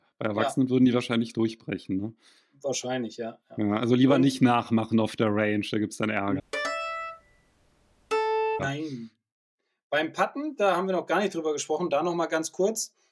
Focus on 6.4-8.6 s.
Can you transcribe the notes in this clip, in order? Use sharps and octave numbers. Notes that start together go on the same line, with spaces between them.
D5
E5
A4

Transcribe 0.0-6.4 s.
bei Erwachsenen ja. würden die wahrscheinlich durchbrechen, ne? Wahrscheinlich, ja. ja. also lieber und, nicht nachmachen auf der Range, da gibt es dann Ärger.